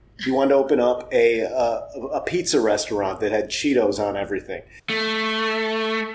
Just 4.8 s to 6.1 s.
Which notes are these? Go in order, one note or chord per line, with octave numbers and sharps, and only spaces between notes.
A3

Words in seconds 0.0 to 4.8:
He wanted to open up a, uh, a pizza restaurant that had Cheetos on everything.